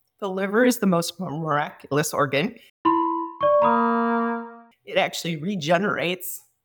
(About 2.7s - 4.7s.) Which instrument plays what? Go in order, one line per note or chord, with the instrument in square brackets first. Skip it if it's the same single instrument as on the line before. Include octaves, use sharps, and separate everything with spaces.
[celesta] E4 B5 C6
D5 C#6
[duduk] A#3 [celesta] A#5 B5 D#6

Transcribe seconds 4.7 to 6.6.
It actually regenerates